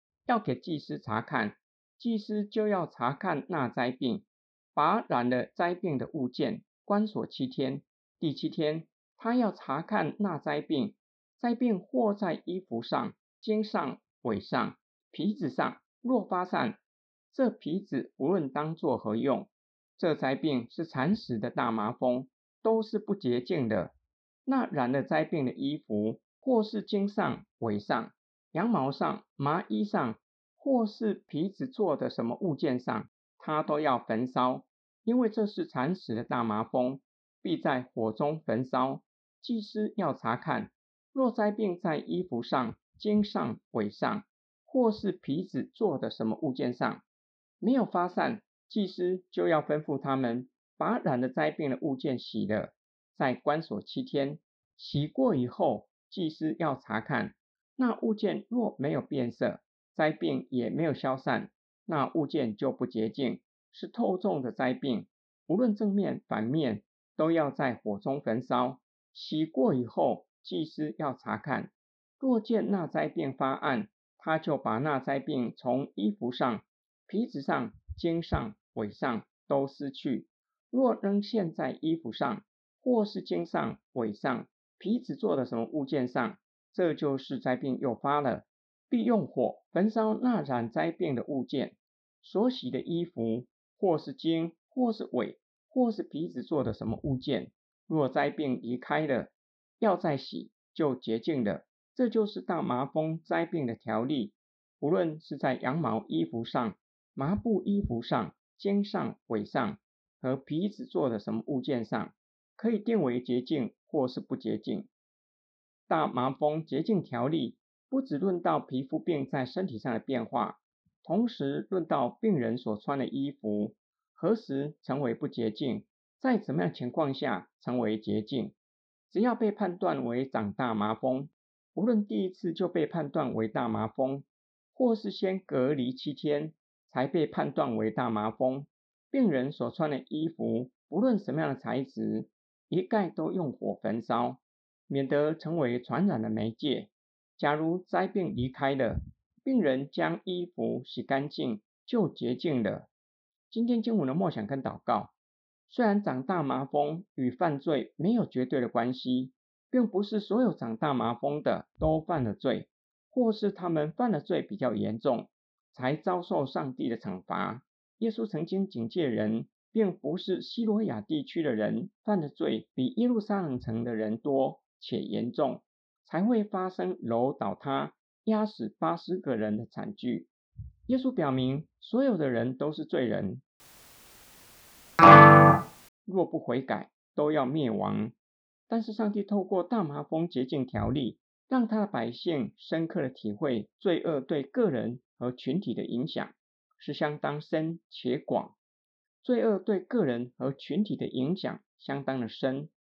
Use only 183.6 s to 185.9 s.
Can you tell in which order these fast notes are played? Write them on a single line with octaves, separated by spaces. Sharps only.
E3 G2 D3 B3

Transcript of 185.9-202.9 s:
若不悔改，都要灭亡。但是上帝透过大麻风洁净条例，让他的百姓深刻的体会罪恶对个人和群体的影响是相当深且广。罪恶对个人和群体的影响相当的深，